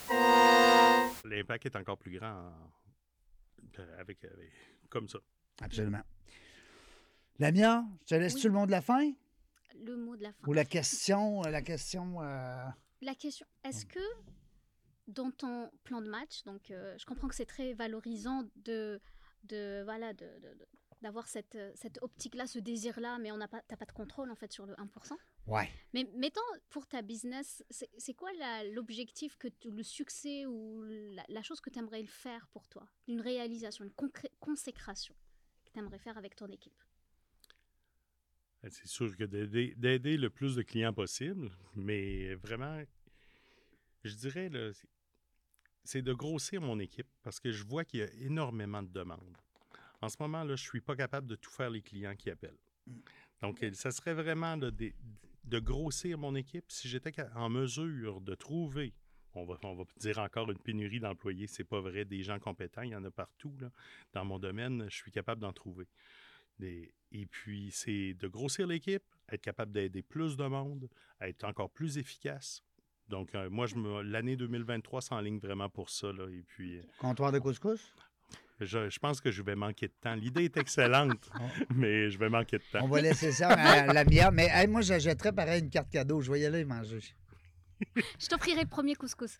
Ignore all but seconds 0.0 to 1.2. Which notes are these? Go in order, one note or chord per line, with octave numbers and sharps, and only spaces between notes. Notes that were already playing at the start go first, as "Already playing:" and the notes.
A#3 B3 F4 C5 A#5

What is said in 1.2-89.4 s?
L'impact est encore plus grand en- euh, avec, avec- comme ça. absolument. Lamia, je te laisse-tu Oui. le mot de la fin? Le mot de la fin. Ou la question, euh, la question. euh, La question, est-ce que dans ton plan de match, donc euh, je comprends que c'est très valorisant de, de voilà, de, d'avoir cette, cette optique-là, ce désir-là, mais on n'a pas, t'as pas de contrôle en fait sur le 1%. Ouais. Mais mettons pour ta business, c'est, c'est quoi la- l'objectif, que tu- le succès ou la, la chose que tu aimerais faire pour toi? Une réalisation, une concré- consécration que tu aimerais faire avec ton équipe? C'est sûr que d'aider, le plus de clients possible, mais vraiment, je dirais, c'est- de grossir mon équipe parce que je vois qu'il y a énormément de demandes. En ce moment, là, je ne suis pas capable de tout faire les clients qui appellent. Donc, euh, ça serait vraiment de, de grossir mon équipe si j'étais en mesure de trouver, on va, on va dire encore une pénurie d'employés, c'est pas vrai, des gens compétents, il y en a partout. Là. Dans mon domaine, je suis capable d'en trouver. Des- et puis, c'est de grossir l'équipe, être capable d'aider plus de monde, être encore plus efficace. Donc, euh, moi, je me, l'année 2023 s'enligne vraiment pour ça. Là, et puis, euh, Comptoir de couscous? je, je pense que je vais manquer de temps. L'idée est excellente, mais je vais manquer de On temps. va laisser ça à Lamia. Mais hey, moi, j'achèterais pareil une carte cadeau. Je vais y aller manger. Je t'offrirai le premier couscous.